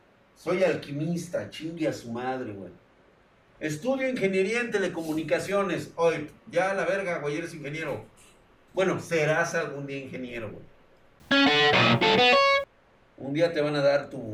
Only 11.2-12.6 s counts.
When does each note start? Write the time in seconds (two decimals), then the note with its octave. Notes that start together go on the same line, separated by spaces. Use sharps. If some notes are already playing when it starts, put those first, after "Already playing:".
11.32 C#4
11.47 A4 F#5
11.73 B1 A#2
12.02 G2 A4
12.18 B3
12.33 C#5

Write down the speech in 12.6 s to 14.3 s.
Un día te van a dar tu,